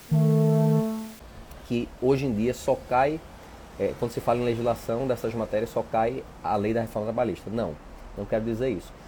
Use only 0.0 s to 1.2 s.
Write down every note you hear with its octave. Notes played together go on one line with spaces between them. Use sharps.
D#3 A3